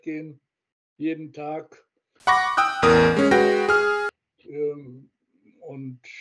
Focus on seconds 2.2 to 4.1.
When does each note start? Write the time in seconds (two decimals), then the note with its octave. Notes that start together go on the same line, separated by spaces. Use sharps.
2.27 F#5 B5 C#6 D6 A#6
2.57 G5 D#6 E6 F#6
2.82 A1 E2 A#4 D#6
3.17 G#3 C#4
3.31 G#3 F#4 B4 G5 A#6
3.69 G#4 F6